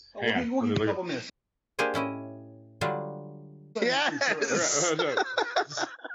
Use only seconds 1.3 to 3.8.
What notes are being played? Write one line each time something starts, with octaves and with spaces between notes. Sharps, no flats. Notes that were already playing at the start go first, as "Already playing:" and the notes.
A#3 D4 G4 G#4 C5 G#5
A2 C#4 E4 D#5
D3 F#3 G3 D4 F4